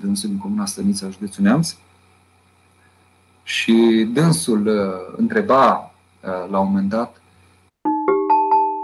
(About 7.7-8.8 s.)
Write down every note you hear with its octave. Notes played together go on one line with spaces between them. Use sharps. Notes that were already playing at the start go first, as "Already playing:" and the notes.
D#4
G4
A5
A5